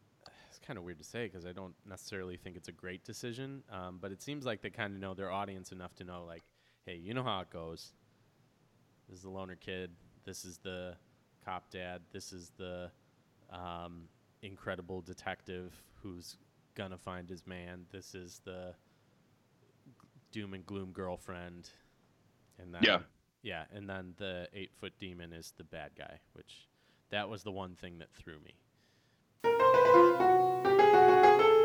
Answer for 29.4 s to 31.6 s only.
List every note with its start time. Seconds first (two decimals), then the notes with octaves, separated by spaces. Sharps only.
29.44 A#4
29.60 C5
29.74 B4
29.85 B4
29.94 F4
30.20 F#4
30.65 G4
30.79 G#4
30.93 F#4
31.08 F#4
31.23 G#4
31.39 A4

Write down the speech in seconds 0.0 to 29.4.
it's kind of weird to say because I don't necessarily think it's a great decision, um, but it seems like they kind of know their audience enough to know, like, hey, you know how it goes. This is the loner kid. This is the cop dad. This is the um, incredible detective who's gonna find his man. This is the doom and gloom girlfriend. And then Yeah. yeah, and then the eight foot demon is the bad guy, which that was the one thing that threw me.